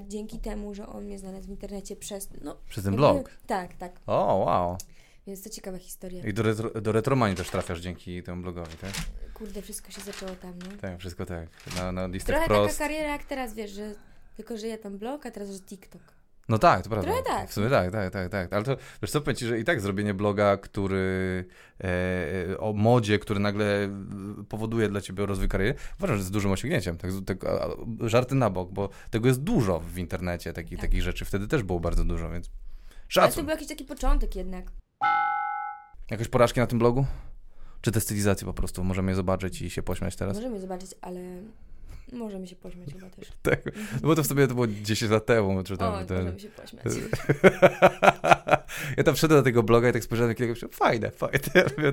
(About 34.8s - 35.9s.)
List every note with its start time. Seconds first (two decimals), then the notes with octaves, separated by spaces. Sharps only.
35.01 G5 G#5 E6 F#6 C7